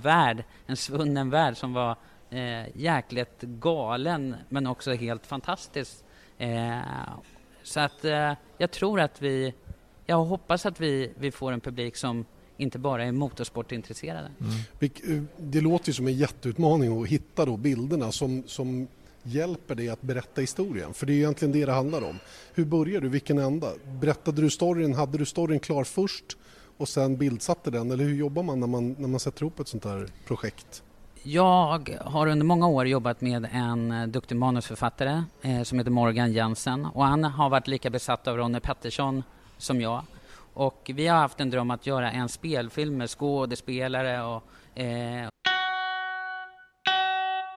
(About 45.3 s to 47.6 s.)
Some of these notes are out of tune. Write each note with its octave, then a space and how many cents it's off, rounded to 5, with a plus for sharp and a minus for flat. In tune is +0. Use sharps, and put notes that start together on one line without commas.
F#4 +15
F#4 +35